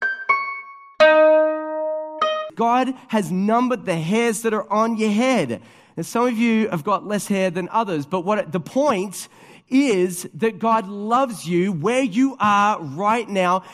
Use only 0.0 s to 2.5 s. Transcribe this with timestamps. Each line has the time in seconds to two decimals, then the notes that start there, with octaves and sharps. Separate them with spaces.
0.02 G6
0.29 C#6
1.00 D#4
2.22 D#5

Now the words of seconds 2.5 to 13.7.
God has numbered the hairs that are on your head. And some of you have got less hair than others, but what the point is that God loves you where you are right now.